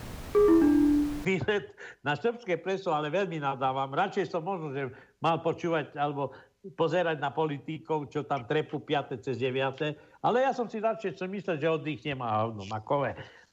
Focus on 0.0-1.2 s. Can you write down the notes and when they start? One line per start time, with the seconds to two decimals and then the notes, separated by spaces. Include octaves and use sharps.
0.35 G#4
0.48 E4
0.62 D4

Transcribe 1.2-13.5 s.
výlet na srbské preso, ale veľmi nadávam. Radšej som možno, že mal počúvať alebo pozerať na politikov, čo tam trepu 5. cez 9. Ale ja som si radšej som myslel, že oddychnem a hovno na kole.